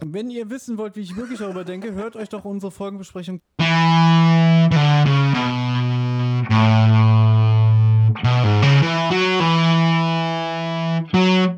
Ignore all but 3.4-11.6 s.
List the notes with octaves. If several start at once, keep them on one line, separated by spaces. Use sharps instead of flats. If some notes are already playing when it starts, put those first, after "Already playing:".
E3
E3
D3
C#3
B2
A2
B2
G#2
C#3
E3
F#3
E3
F#3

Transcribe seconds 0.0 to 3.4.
Und wenn ihr wissen wollt, wie ich wirklich darüber denke, hört euch doch unsere Folgenbesprechung